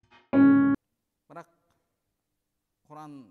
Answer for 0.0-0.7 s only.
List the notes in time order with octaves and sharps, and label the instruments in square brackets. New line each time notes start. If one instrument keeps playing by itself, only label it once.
[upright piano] C#4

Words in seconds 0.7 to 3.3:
Бірақ құран